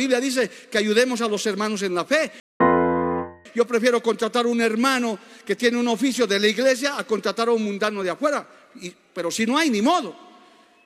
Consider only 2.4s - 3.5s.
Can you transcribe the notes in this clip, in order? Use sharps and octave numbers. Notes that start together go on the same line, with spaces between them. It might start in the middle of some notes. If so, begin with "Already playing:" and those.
F2 F4 A4 B4 C6 A#6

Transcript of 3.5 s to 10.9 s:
Yo prefiero contratar a un hermano que tiene un oficio de la iglesia a contratar a un mundano de afuera. pero si no hay, ni modo.